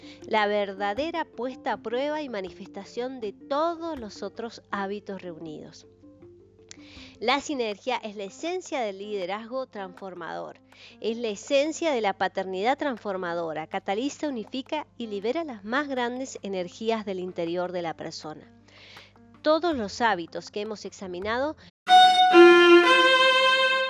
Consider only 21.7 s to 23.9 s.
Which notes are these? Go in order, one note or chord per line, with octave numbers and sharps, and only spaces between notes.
F#5
F4
C5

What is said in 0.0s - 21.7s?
la verdadera puesta a prueba y manifestación de todos los otros hábitos reunidos. La sinergia es la esencia del liderazgo transformador, es la esencia de la paternidad transformadora, cataliza, unifica y libera las más grandes energías del interior de la persona. Todos los hábitos que hemos examinado